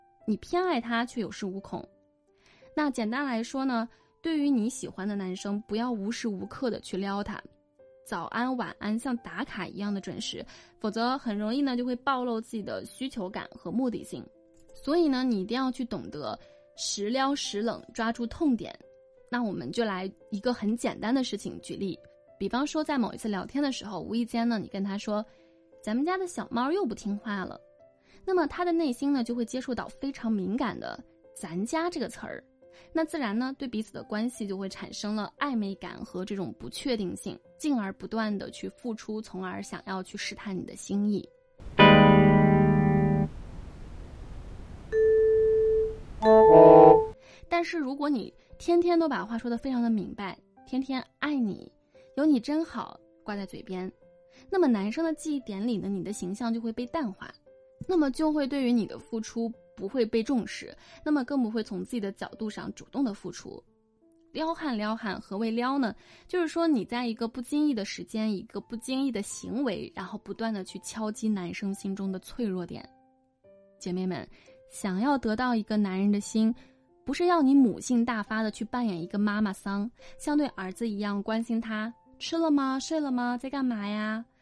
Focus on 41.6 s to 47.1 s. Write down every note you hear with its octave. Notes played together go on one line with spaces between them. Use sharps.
D#2 G3 G#3 B4
A4
A3 A4 A5
D#3 E3